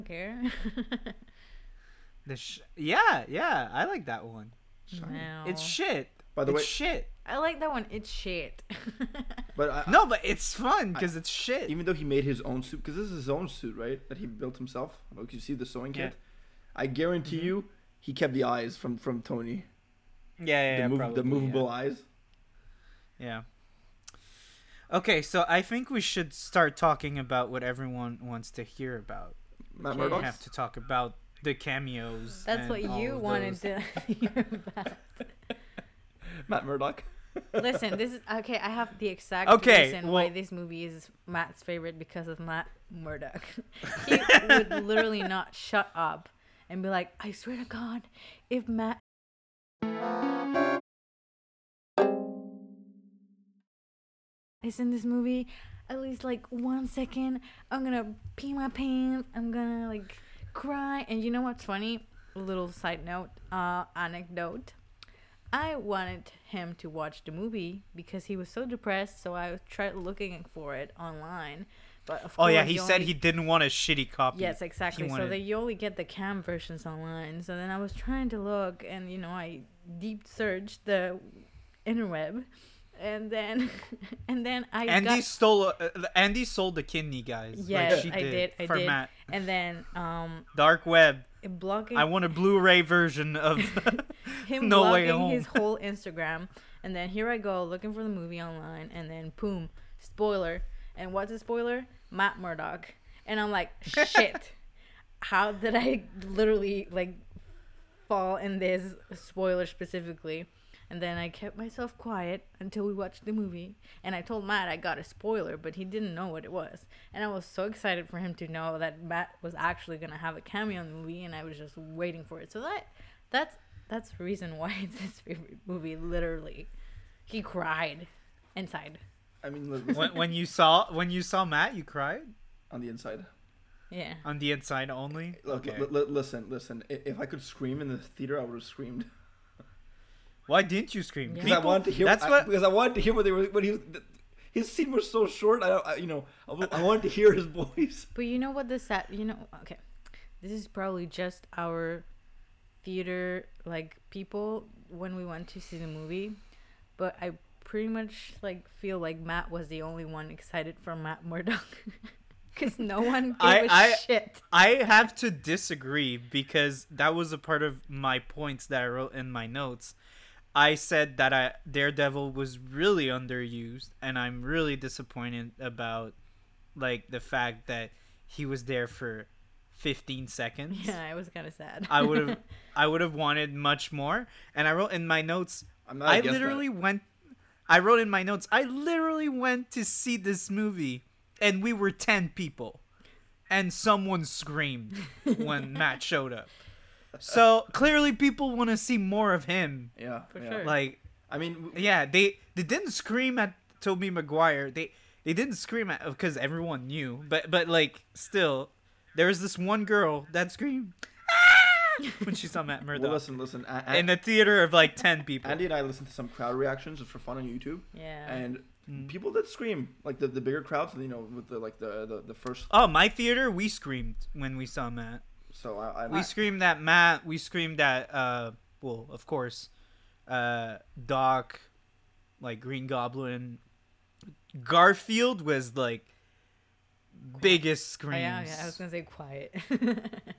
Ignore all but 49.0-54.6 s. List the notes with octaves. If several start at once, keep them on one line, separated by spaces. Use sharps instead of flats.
E3 A3
F3 A#3 B3
C#4
C3 C#4 D4 F4 C#5 E5 G5
G3 G#3 C4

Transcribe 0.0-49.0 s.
care. The sh- yeah yeah I like that one. Shiny. no. It's shit. By the it's way, shit. I like that one. It's shit. but I, No, but it's fun because it's shit. even though he made his own suit, because this is his own suit, right? That he built himself. Like you see the sewing Yeah. kit. I guarantee Mhm. you, he kept the eyes from from Tony. yeah, yeah, the, yeah, mov- probably, the movable eyes. Yeah. yeah. Okay, so I think we should start talking about what everyone wants to hear about. Matt Okay. We Murdock. have to talk about the cameos. That's and what all you of wanted those. to hear about. Matt Murdock. Listen, this is okay. I have the exact Okay, reason why this movie is Matt's favorite because of Matt Murdock. he would literally not shut up and be like, "I swear to God, if Matt